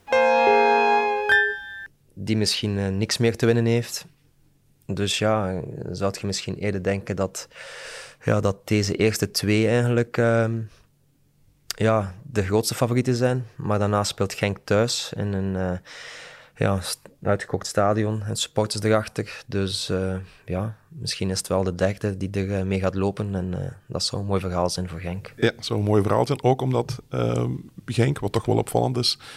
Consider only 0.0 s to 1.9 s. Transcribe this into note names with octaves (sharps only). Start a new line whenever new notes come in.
A#3 C5 G#5
G#4
G6 A6